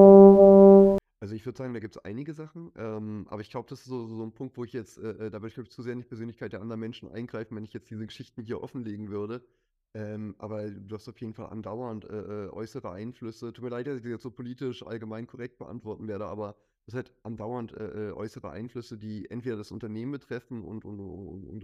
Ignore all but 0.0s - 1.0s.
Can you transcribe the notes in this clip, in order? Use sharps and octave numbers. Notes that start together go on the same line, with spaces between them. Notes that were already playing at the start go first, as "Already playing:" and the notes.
Already playing: G3
G3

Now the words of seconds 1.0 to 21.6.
Also ich würde sagen, da gibt es einige Sachen, ähm, aber ich glaube, das ist so, so ein Punkt, wo ich jetzt, äh, äh da würde ich glaube ich zu sehr in die Persönlichkeit der anderen Menschen eingreifen, wenn ich jetzt diese Geschichten hier offenlegen würde. Ähm, aber du hast auf jeden Fall andauernd äh, äh, äußere Einflüsse. Tut mir leid, dass ich das jetzt so politisch allgemein korrekt beantworten werde, aber es hat andauernd äh, äh, äußere Einflüsse, die entweder das Unternehmen betreffen und, und, und, und